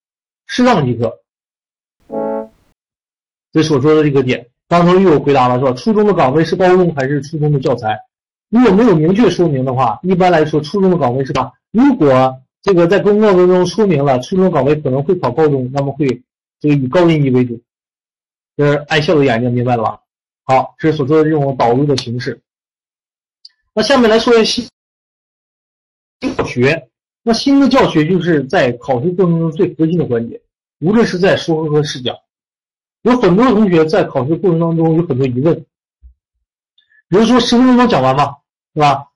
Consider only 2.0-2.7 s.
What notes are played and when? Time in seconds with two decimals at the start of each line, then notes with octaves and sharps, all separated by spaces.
2.09 G#2 E3 A3 C#4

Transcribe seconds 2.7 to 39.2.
这所说的这个点。刚才又有回答了是吧？初中的岗位是高中还是初中的教材？如果没有明确说明的话，一般来说初中的岗位是吧？如果这个在公告当中说明了初中岗位可能会考高中，那么会这个以高年级为主，这是爱笑的眼睛，明白了吧？好，这是所说的这种导入的形式。那下面来说一下新教学。那新的教学就是在考试过程中最核心的环节，无论是在说和和试讲，有很多同学在考试过程当中有很多疑问，比如说十分钟能讲完吗？是吧？